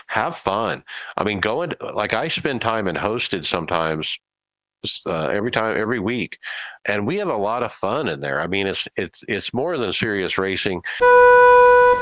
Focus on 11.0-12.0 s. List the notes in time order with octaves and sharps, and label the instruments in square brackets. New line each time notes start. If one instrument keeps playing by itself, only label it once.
[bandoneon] B4